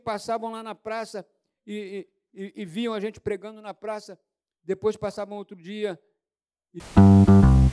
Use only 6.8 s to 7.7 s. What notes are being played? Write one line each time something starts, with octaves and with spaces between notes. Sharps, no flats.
G2
G2
C2